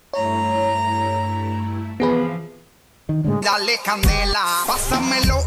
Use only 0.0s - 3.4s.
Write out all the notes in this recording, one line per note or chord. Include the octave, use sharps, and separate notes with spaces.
G2 A3 E4 C#5 A#5
C3 E3 F3 B3 G#4 B4 F5
D#3
A2 D3 G#3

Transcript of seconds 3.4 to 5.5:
dale candela. Pásamelo